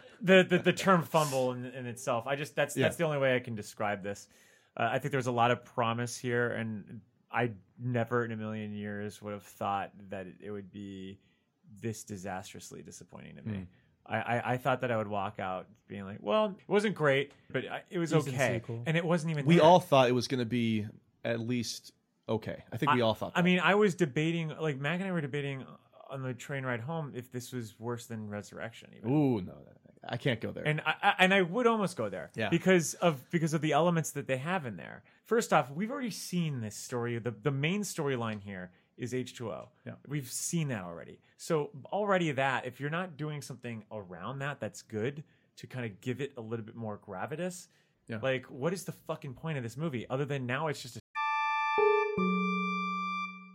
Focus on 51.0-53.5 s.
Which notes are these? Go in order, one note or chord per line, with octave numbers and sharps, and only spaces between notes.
A5 D6
G#4 A4
F#3 D6